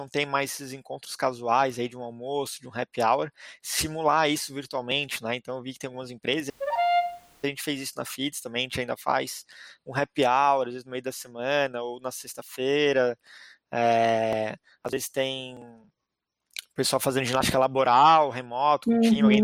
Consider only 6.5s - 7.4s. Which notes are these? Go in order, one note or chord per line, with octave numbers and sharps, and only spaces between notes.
C#5
D5
A#5
F5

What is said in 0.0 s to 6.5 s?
não tem mais esses encontros casuais aí de um almoço, de um happy hour, simular isso virtualmente, né, então eu vi que tem algumas empresas,